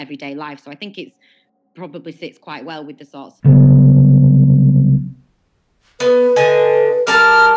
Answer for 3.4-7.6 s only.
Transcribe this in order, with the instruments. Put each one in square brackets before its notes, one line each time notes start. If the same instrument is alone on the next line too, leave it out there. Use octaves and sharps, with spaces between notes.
[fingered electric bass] C2 C#3 F#3 B3
[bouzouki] B3 [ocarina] B4
[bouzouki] D3 D#5 G#5
[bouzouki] G3 A#4 A5 [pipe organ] F6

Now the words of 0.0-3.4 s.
everyday life. So I think it's probably sits quite well with the sorts